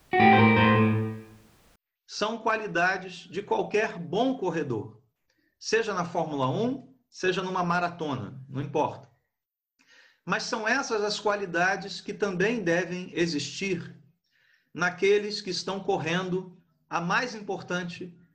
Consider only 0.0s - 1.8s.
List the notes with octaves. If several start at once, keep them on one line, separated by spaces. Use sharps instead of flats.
F#4
A2 G4
C5
A2 A#4
A2 C5
A2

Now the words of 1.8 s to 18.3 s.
são qualidades de qualquer bom corredor, seja na Fórmula 1, seja numa maratona, não importa. Mas são essas as qualidades que também devem existir naqueles que estão correndo a mais importante